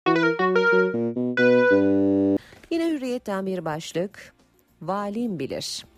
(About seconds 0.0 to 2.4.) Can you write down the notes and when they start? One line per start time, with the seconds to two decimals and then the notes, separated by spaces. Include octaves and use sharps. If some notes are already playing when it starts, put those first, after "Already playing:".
0.06 E3 F#4
0.16 B4
0.23 A#4
0.39 F#3 F#4
0.56 A#4
0.72 F#3
0.94 A#2
1.16 B2
1.37 B2 B4
1.71 G2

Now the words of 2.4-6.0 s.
Yine hürriyetten bir başlık. Valim bilir.